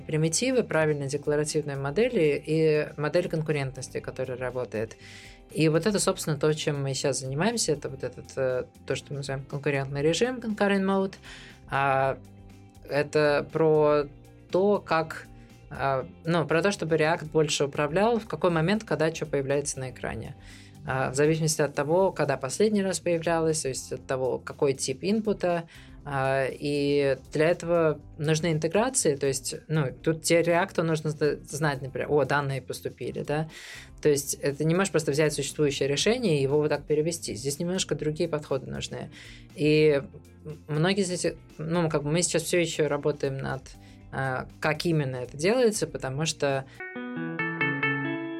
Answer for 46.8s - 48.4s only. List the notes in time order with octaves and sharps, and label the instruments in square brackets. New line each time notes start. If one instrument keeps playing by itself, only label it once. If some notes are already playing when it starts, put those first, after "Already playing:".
Already playing: [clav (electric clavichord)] F#4
[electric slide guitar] B3
E3
[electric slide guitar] E3 [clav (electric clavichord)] A4
[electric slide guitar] C#3 [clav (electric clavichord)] A4
[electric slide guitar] C#3 [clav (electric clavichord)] A4
[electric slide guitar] E4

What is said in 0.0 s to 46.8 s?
примитивы, правильные декларативные модели и модель конкурентности, которая работает. И вот это, собственно, то, чем мы сейчас занимаемся, это вот этот, э, то, что мы называем конкурентный режим, concurrent mode. А это про то, как а, ну, про то, чтобы React больше управлял, в какой момент, когда что появляется на экране. В зависимости от того, когда последний раз появлялось, то есть от того, какой тип инпута. А, и для этого нужны интеграции, то есть, ну, тут тебе React нужно знать, например, о, данные поступили, да, то есть это не можешь просто взять существующее решение и его вот так перевести. Здесь немножко другие подходы нужны. И многие из этих, ну, как бы мы сейчас все еще работаем над а, как именно это делается, потому что